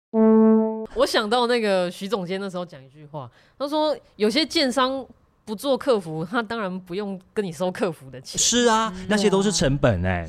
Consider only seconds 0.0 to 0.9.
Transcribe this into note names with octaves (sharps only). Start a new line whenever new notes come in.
A3